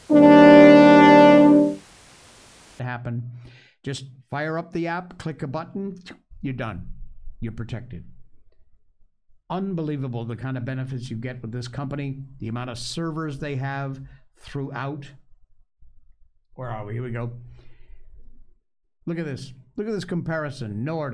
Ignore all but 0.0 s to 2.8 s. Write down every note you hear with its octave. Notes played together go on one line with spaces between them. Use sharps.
D#2 G3 C4 D4